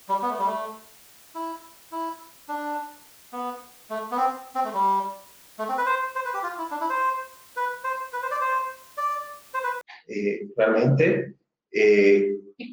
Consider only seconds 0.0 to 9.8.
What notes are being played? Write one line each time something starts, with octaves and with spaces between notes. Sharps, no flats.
G3
B3
A3
G3
A3
E4
E4
D4
B3
A3
B3
C4
C4
A3
G3
A3
C4
B4
C5
C5
B4
G4
F4
E4
D4
E4
C5
B4
C5
B4
C5
D5
C5
D5
C5
B4